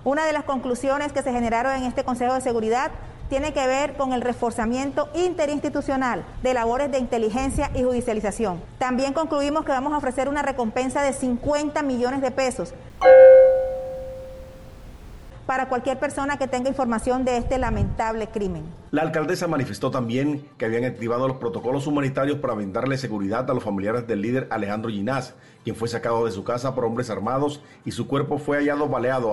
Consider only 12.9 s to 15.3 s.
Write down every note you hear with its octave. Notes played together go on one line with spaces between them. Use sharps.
C5 D5 F#5 G5 C#6